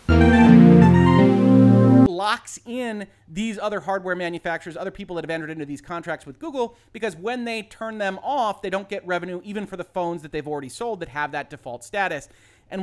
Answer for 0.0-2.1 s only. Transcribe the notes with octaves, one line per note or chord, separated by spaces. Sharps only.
E2 E3 A#3 F6
G5
A5
F2 D3 F3 A#3
F2 C3 F3 A5
A#5
C6
A#2 G3 C4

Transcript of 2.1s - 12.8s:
locks in these other hardware manufacturers, other people that have entered into these contracts with Google, because when they turn them off, they don't get revenue even for the phones that they've already sold that have that default status. And